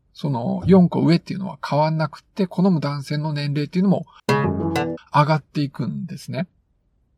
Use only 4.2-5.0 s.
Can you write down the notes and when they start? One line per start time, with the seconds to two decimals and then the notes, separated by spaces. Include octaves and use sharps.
4.28 C#3 G#3
4.44 F#2
4.60 E3
4.75 D3 B3